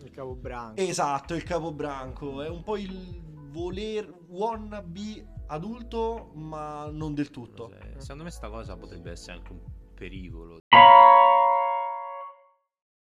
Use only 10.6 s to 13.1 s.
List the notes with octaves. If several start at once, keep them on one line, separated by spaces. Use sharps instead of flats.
C#5 F5 A#5 B5